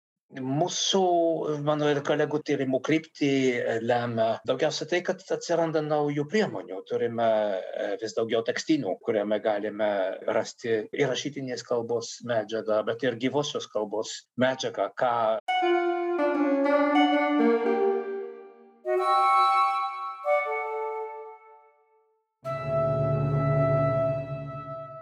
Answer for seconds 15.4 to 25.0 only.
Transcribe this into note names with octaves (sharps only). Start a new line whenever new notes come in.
F#5
F4
D4
C#4
D4
F#5
D4
A#3
G4
F#4 D#5
G5 C#6 E6
D5 F#5 D6
A4
D2 A#2 C#3 E5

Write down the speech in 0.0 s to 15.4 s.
Mūsų, mano ir kolegų tyrimų kryptį lemia daugiausia tai, kad atsiranda naujų priemonių. Turime e, vis daugiau tekstynų, kuriame galime rasti ir rašytinės kalbos medžiagą, bet ir gyvosios kalbos medžiagą, ką